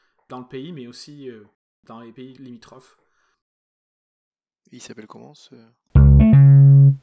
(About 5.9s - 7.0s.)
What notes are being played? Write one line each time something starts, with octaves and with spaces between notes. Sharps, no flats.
C#2
A3
C#3